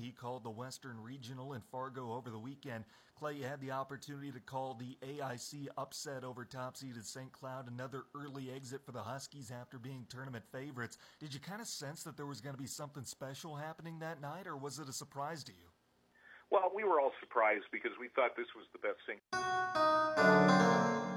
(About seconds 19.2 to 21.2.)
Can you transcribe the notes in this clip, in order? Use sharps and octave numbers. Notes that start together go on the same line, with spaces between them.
F#4
D#4
F#2 D3 D4
C4
A#3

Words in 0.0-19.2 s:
He called the Western Regional in Fargo over the weekend. Clay, you had the opportunity to call the AIC upset over top seeded St. Cloud, another early exit for the Huskies after being tournament favorites. Did you kind of sense that there was going to be something special happening that night, or was it a surprise to you? Well, we were all surprised because we thought this was the best St.